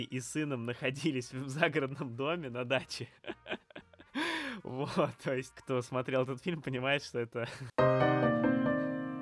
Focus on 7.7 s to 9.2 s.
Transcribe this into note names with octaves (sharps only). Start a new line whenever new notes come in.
C3 C5 D#5
D#3 D5 F#5
A#2 D5
C4 C5
D#3 D5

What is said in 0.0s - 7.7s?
и сыном находились в загородном доме на даче. Вот, то есть, кто смотрел этот фильм, понимает, что это